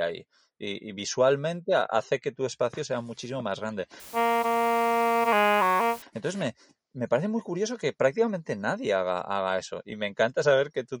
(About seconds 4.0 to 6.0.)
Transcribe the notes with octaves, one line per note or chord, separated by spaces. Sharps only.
A#3
A#3
A#3
G#3
F#3
A#3